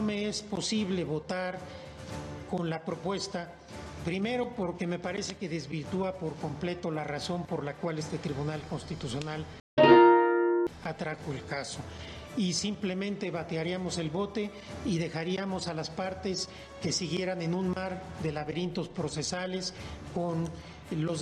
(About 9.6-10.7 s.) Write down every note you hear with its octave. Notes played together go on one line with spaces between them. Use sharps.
D#4
A#4
F4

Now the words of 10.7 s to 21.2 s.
atrajo el caso. Y simplemente batearíamos el bote y dejaríamos a las partes que siguieran en un mar de laberintos procesales con los